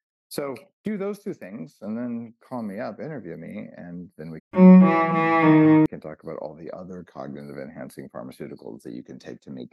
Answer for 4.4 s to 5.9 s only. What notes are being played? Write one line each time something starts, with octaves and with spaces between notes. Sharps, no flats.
F#3
E3
E3
D#3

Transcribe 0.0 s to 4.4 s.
So do those two things and then call me up, interview me, and then we